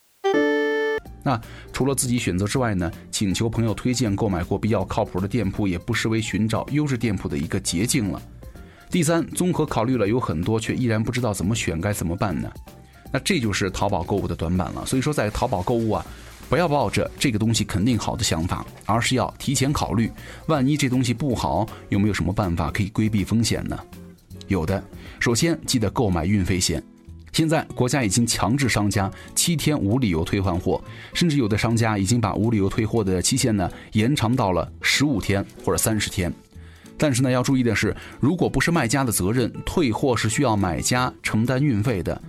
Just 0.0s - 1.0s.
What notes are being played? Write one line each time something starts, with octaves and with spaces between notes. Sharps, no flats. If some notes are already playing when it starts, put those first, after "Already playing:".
G4
D4 A4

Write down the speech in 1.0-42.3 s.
那除了自己选择之外呢，请求朋友推荐购买过比较靠谱的店铺，也不失为寻找优质店铺的一个捷径了。第三，综合考虑了有很多，却依然不知道怎么选，该怎么办呢？那这就是淘宝购物的短板了。所以说，在淘宝购物啊。不要抱着这个东西肯定好的想法，而是要提前考虑，万一这东西不好，有没有什么办法可以规避风险呢？有的，首先记得购买运费险。现在国家已经强制商家七天无理由退换货，甚至有的商家已经把无理由退货的期限呢延长到了十五天或者三十天。但是呢，要注意的是，如果不是卖家的责任，退货是需要买家承担运费的。